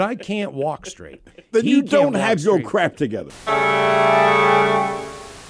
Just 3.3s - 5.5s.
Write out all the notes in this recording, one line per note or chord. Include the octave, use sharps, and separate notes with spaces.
C#3 G3 A3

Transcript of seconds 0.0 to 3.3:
but I can't walk straight. Then He you don't have your crap together.